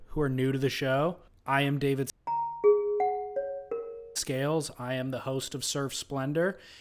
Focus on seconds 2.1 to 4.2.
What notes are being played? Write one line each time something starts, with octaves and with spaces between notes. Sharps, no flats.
A#5
G#4
F#5
C#5
A#4